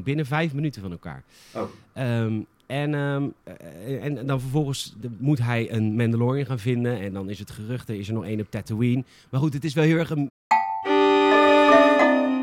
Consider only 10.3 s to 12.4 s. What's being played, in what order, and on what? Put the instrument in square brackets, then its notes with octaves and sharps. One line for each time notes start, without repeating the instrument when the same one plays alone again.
[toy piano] F5 G5 A5
[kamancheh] D4 D#6 [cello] G4
[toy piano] A4 D#5 [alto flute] D5
[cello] C#4 [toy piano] G#4 E5
[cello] C4 [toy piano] E4 D#5 F#5